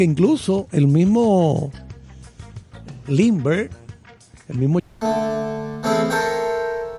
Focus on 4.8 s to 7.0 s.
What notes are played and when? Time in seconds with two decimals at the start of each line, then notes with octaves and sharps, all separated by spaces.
5.01 D3 A3
5.83 E3 A3 C4 C#4 E4 G#4
6.10 A4 A#4 C5 C#5 E5 G5